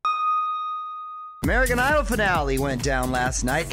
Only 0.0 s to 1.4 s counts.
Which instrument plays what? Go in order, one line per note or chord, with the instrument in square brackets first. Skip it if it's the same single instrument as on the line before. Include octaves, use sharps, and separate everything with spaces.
[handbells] D#6